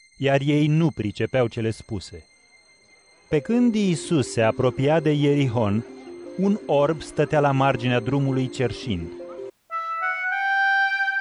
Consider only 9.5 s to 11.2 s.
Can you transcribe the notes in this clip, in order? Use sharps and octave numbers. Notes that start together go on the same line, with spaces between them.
E5
F#5
G5